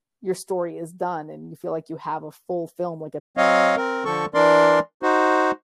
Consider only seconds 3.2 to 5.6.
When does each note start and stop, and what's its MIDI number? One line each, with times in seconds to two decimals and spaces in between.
3.37 3.76 54
3.37 3.76 60
3.37 3.76 73
3.37 3.76 75
3.37 3.76 77
3.76 4.04 60
3.76 4.04 70
4.05 4.26 50
4.05 4.26 53
4.05 4.26 69
4.05 4.26 85
4.34 4.79 52
4.34 4.79 62
4.34 4.79 70
4.34 4.79 74
4.34 4.79 84
5.03 5.51 63
5.03 5.51 66
5.03 5.51 72